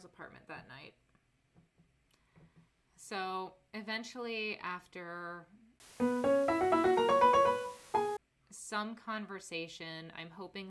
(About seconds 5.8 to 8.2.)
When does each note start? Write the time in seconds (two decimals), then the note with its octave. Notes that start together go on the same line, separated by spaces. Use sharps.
6.00 B3 B4
6.24 C#4 C#5
6.48 E4 E5
6.61 F#4 F#5
6.72 E4 E5
6.84 F#4 F#5
6.97 A#4 A#5
7.09 C#5 C#6
7.21 B4 B5
7.33 C#5 C#6
7.45 B4 B5
7.94 G#4 G#5